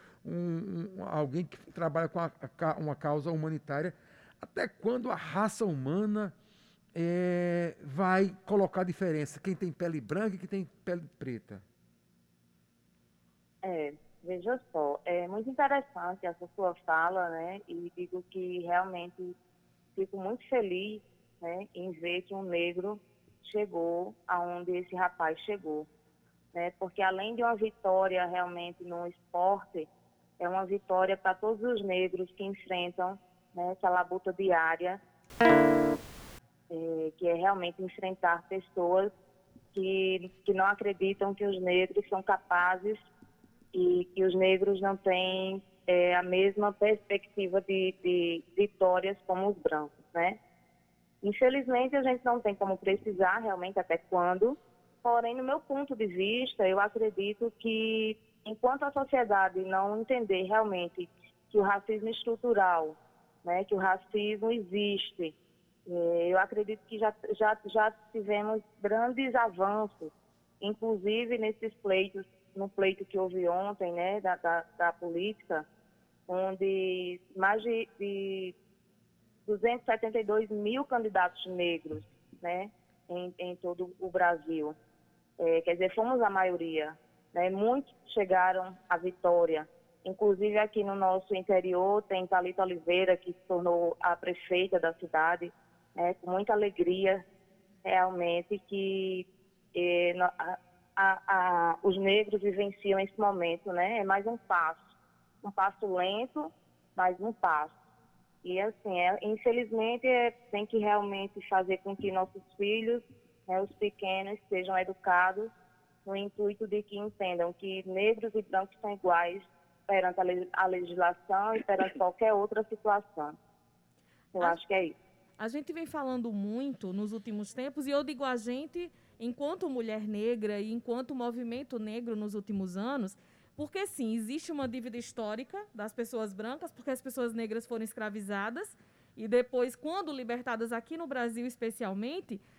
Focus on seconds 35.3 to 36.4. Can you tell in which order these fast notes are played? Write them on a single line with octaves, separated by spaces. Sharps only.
A#3 E4 D3